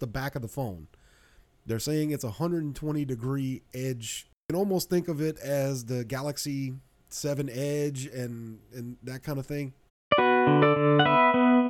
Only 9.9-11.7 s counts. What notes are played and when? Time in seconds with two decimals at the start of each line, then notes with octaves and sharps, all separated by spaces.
10.12 D5
10.18 B3 F#4 B4
10.47 D3
10.62 A4 D5
10.76 D3
10.99 F#5
11.05 B3 B4 E5
11.34 B3